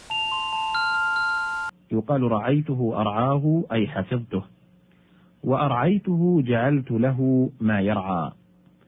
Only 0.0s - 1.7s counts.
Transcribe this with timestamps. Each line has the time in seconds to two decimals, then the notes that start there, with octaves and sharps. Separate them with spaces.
0.10 A5 F7
0.32 C6
0.53 A5
0.75 F6
0.94 F6
1.16 F6
1.38 F6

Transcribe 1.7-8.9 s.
يقال رعيته أرعاه أي حفظته. وأرعيته جعلت له ما يرعى.